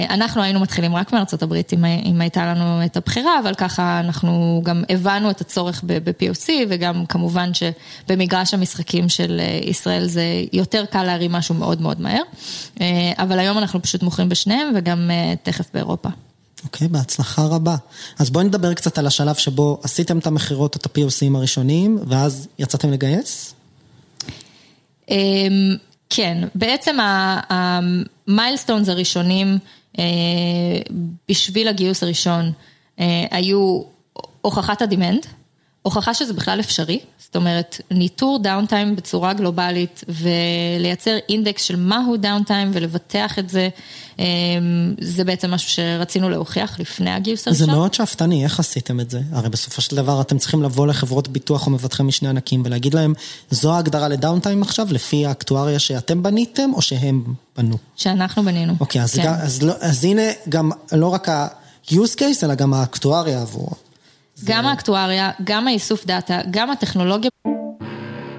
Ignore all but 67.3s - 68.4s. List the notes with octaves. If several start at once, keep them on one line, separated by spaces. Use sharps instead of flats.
A3 A#3 D4
C#2 A2 F3